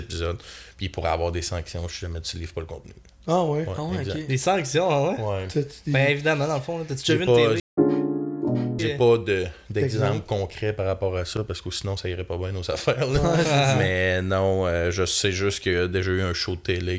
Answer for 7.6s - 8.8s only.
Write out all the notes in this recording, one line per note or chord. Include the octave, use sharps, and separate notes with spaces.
D3 G#3 C#4 F4 G#4
B2 G#3 D4 F4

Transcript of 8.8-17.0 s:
j'ai pas de- d'exemple D'exemple. concret par rapport à ça parce que sinon ça irait pas bien nos affaires. là. Mais non, euh, je sais juste qu'il y a déjà eu un show de télé